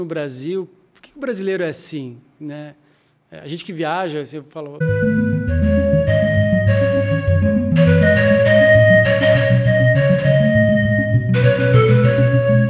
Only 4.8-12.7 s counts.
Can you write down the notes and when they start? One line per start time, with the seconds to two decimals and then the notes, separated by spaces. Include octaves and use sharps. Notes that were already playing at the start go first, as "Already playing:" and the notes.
Already playing: D#3 B4
4.88 G#2
5.02 A3
5.18 B3
5.32 D#3
5.47 E2 C#5
5.62 G#3 C#5
5.77 C#4
5.93 D#3
6.07 G#2 D#5
6.22 G#3
6.37 G#2
6.52 F#3
6.66 G#2 C#5
6.81 C#4
6.97 C#4
7.11 D#3
7.27 F#2
7.42 G#3
7.56 B3
7.72 E3 C#5
7.86 F#2 B4
8.01 G#3 D#5
8.16 A2 C#5
8.31 G#3
8.45 A2 D#5
8.61 C#4
8.75 A2
8.90 F#3
9.05 A2 C#5
9.21 C#4 D#5
9.35 B2 C#5
9.50 F#3
9.65 B2 D#5
9.80 C#4
9.95 C#3 C#5
10.10 F#3
10.18 C#5
10.24 C#3 D#5
10.40 A3
10.55 A2
10.69 G#3
10.85 A2
10.99 C#4
11.14 B2
11.29 F#3
11.34 B4
11.43 B2 C#5
11.58 C#4 B4
11.73 B2 A4
11.88 G#3 B4
12.04 B2 C#5
12.18 C#4
12.33 B2
12.49 G#3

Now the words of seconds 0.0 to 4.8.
no Brasil, por que, o brasileiro é assim, né? É, a gente que viaja, você fala,